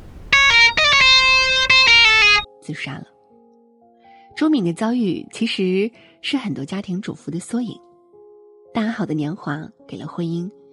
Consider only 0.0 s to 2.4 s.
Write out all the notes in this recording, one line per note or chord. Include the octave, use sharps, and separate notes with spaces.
C#5
A#4
D#5
D5
C#5
C5
C5
A#4
A4
G#4